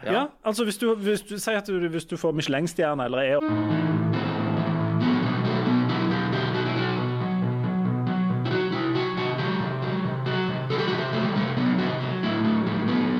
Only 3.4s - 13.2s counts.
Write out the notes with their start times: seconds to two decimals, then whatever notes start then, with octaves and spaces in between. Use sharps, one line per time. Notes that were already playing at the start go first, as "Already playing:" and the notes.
Already playing: D#4
3.48 A2
3.70 E3
3.91 A2
4.13 E3 C4
4.36 A2
4.57 E3
4.80 A2
5.00 F#3 B3
5.22 B2 G3
5.45 F#3 A3
5.66 B2 B3
5.89 F#3 E4
6.10 B2 G4
6.32 F#3 G4
6.54 B2 F#4
6.65 E4
6.75 F#3 F#4
6.98 B2
7.20 F#3
7.42 B2
7.64 F#3
7.85 B2
8.07 F#3
8.30 B2
8.45 E4
8.51 F#3 F#4
8.72 C3 E4
8.95 F#3 F#4
9.17 C3 F#4
9.38 F#3 G4
9.60 C3
9.82 F#3
10.05 C3
10.26 F#3 F#4
10.48 C3
10.70 F#3 A4
10.78 G4
10.88 C3 F#4
10.98 G4
11.13 F#3 A3
11.25 G3
11.35 C3 A3
11.56 F#3 B3
11.78 C3 F#4
12.00 F#3
12.23 A2 E4
12.44 F#3 A3
12.67 A2 G3
12.88 F#3 B3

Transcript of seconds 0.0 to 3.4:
Ja, altså hvis du, hvis du sier at du, hvis du får Michelin-stjerne eller er